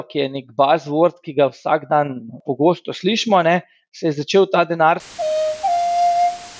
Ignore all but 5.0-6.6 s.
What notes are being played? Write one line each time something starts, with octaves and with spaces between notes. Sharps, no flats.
F5
D#5
G5
F5